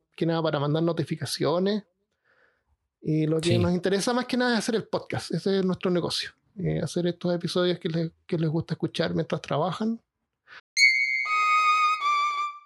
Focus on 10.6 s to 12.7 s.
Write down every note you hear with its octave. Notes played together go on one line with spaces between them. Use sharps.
C7 C#7
D#6
D6